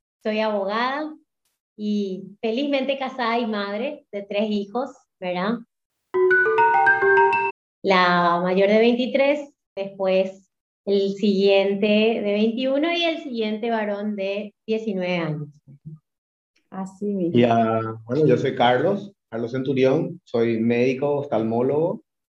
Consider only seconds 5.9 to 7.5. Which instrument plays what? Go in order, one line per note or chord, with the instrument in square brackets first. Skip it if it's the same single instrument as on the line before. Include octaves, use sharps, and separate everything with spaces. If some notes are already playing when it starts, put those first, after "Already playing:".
[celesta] F#4
F#6
A4
A#5
G5
G6
G4
A#5
E7